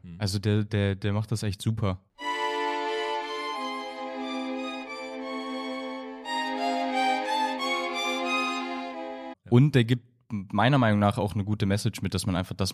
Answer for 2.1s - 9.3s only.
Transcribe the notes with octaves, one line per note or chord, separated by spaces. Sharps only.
D4 F4 A4 B5
B5
C6
C4 E4 G#4
D6
D#6
C4 E4 A4 D6
C#6
C4 D#4 G#4 A#5
F5
G5
A5
C4 F4 G#4 C#6
D6
D#6
C4 E4 G#4